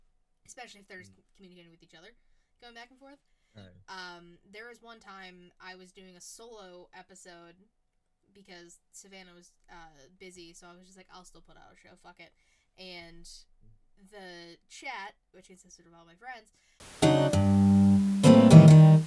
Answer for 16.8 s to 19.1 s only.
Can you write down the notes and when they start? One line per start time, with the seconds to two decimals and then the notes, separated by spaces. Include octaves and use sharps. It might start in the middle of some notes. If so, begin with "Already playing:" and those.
17.02 C#3 F#3 D4 D#4 F#5
17.33 G2
18.23 A2 G3 A3 A#3 C4 B4
18.50 A2 C3 D#3 E3 G3 D#4
18.68 D#3 G3